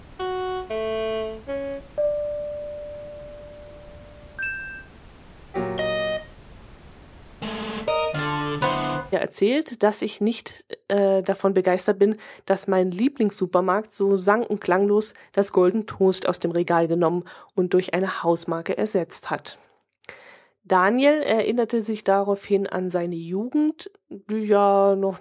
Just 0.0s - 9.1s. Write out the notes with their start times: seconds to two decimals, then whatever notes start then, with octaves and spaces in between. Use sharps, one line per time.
0.20 F#4
0.70 A3
1.48 C#4
1.98 D5
4.39 G6 E7
5.54 A#2 F#3 G4
5.79 D#5
7.42 G#3 A3
7.88 A#4 D#5
8.14 D3 F4 A4
8.62 D3 B3 E4 C5 F#5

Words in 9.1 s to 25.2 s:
ja erzählt, dass ich nicht äh, davon begeistert bin, dass mein Lieblingssupermarkt so sang- und klanglos das Golden Toast aus dem Regal genommen und durch eine Hausmarke ersetzt hat. Daniel erinnerte sich daraufhin an seine Jugend, die ja noch